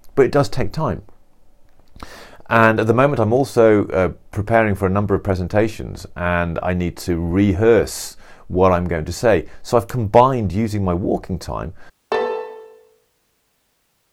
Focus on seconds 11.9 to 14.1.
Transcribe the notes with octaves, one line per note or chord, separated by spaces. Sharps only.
A4 B4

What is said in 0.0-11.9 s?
but it does take time. And at the moment, I'm also uh, preparing for a number of presentations, and I need to rehearse what I'm going to say. So I've combined using my walking time